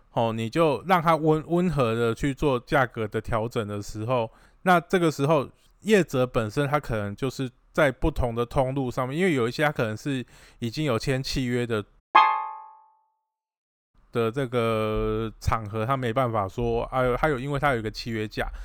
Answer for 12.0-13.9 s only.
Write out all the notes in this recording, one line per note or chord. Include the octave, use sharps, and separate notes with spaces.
G#5 A5 C6 C#6 D#6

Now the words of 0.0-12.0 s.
哦，你就让它温温和的去做价格的调整的时候，那这个时候业者本身他可能就是在不同的通路上面，因为有一些他可能是已经有签契约的